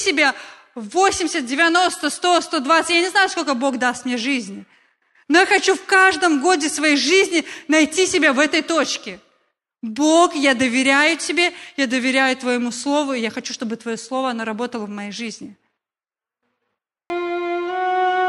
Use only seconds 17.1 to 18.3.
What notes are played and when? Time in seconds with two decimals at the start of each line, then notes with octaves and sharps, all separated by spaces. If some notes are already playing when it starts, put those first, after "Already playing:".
Already playing: F4
17.69 F#4